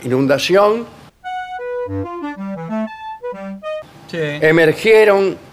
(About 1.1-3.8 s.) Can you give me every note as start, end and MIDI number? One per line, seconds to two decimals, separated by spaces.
1.24 1.55 78
1.59 1.83 71
1.86 2.01 43
2.03 2.17 65
2.22 2.32 62
2.36 2.55 55
2.55 2.67 52
2.69 2.84 57
2.86 3.13 81
3.21 3.32 71
3.33 3.52 55
3.63 3.78 75